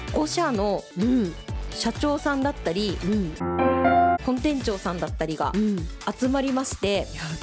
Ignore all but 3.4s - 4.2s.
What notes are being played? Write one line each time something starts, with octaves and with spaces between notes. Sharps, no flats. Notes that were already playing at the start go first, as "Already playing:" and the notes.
Already playing: F2
C4 G5
C4 F5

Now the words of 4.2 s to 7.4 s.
本店長さんだったりが集まりまして、や